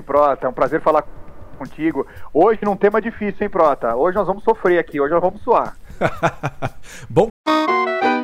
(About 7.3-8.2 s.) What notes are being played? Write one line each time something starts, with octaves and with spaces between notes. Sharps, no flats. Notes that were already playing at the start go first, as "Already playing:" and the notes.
D#4 C#6 D#6
A#3 F#4 C6
E5
B3 D#4 G4 B4 G5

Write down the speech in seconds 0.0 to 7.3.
Prota, é um prazer falar contigo. Hoje num tema difícil, hein, Prota? Hoje nós vamos sofrer aqui, hoje nós vamos suar. Bom